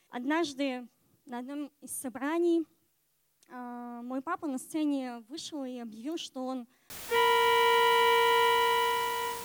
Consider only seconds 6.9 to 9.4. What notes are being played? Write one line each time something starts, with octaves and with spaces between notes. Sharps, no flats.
A#4 B5